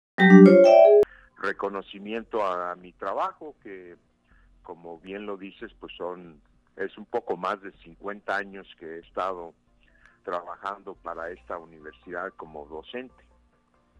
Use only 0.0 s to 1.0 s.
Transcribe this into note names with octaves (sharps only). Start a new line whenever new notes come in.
F#3 G3 G4
D4
F4 C5 C#5
D5 E5 G5
G#4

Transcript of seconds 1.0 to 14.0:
reconocimiento a, mi trabajo que como bien lo dices pues son es un poco más de 50 años que he estado trabajando para esta universidad como docente.